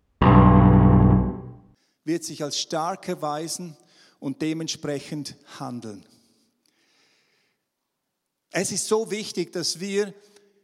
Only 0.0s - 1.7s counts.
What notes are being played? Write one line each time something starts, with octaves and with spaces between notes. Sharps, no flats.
B1 G2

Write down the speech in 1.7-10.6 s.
wird sich als stark erweisen und dementsprechend handeln. Es ist so wichtig, dass wir